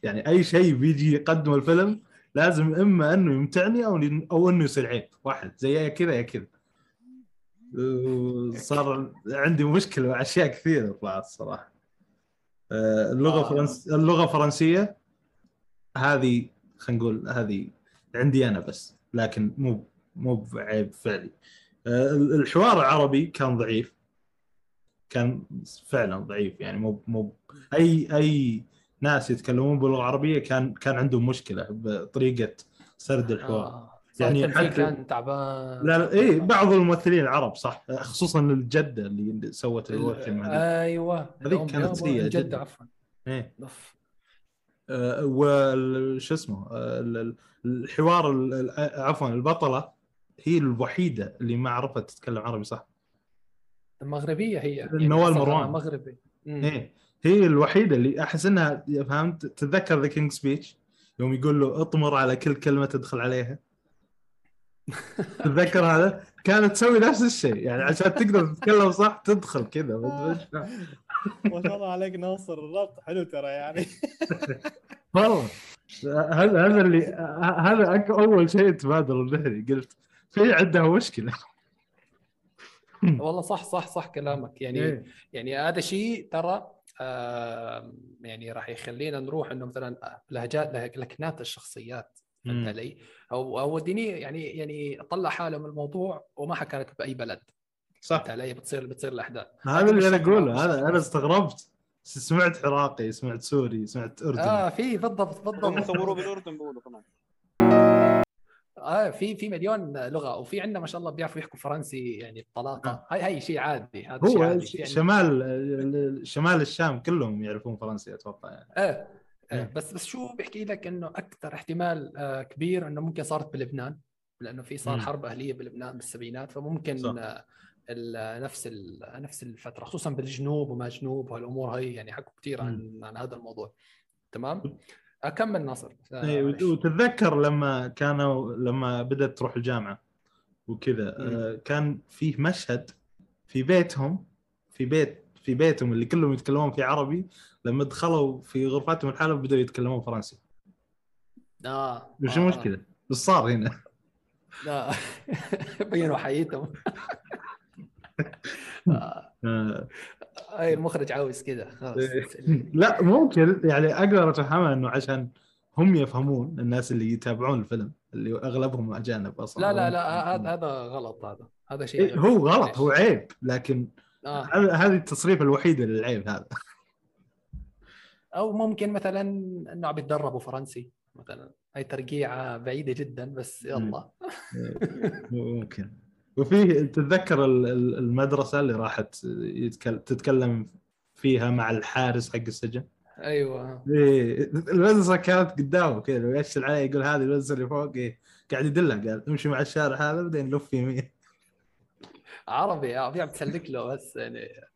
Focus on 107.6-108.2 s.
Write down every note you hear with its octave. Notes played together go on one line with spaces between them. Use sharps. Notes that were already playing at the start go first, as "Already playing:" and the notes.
Already playing: A#2 F#3 E4
D#5
E5